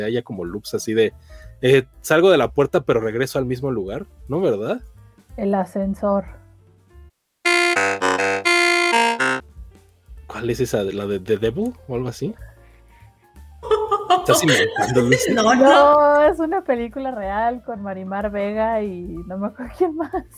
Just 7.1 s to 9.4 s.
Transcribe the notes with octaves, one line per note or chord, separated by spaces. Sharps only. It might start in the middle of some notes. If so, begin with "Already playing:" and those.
F4
G2
F#2
G2
F4
A#3
C3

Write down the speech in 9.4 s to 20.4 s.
¿Cuál es esa? ¿La de The Devil o algo así? ¿Estás inventando, No, no, es una película real con Marimar Vega y no me acuerdo quién más.